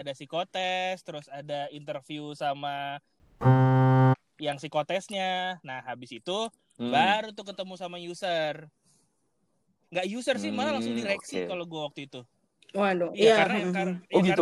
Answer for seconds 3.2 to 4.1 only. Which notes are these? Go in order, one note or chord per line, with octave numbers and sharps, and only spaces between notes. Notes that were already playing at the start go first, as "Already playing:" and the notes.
C3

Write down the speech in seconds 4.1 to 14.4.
yang psikotesnya. Nah habis itu mm. baru tuh ketemu sama user. Nggak user sih, mm, malah langsung direksi okay. kalau gue waktu itu. Waduh, iya, iya. karena karena, oh, ya, gitu?